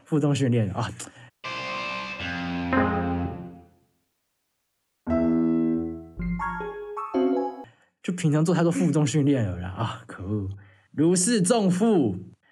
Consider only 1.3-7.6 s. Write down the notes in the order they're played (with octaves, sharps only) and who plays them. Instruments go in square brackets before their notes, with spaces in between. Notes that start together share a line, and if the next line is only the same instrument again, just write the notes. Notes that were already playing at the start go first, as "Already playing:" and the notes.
[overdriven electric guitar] C5 D5
F2
[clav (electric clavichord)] G#3 C4
[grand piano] E2 E3 E5
[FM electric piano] G1 F3 C7
A5 A#5 C#6 F6 G#6
G#4
A5 C#6 D#6 E6
C4 C#4 F#4 C5 E5 F5
B4 G#5